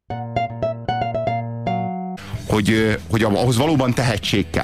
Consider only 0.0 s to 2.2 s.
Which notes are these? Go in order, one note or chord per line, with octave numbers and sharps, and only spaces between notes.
A#2 F#5
F5
A#2
E5
A#2 F#5
F5
E5
A#2 F5
F#3 F5